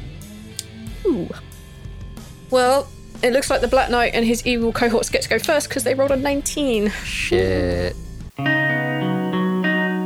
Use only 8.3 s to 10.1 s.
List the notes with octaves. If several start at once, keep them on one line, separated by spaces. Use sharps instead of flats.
C#3
D#4
B3
F#3
F#3
F#3 D#4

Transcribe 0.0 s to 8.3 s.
Ooh. Well, it looks like the Black Knight and his evil cohorts get to go first because they rolled a 19. Shit.